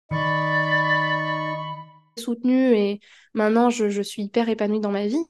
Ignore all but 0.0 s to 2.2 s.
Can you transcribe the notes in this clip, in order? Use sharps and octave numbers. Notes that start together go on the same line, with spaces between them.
D#3 D#4 D5 B5 C#6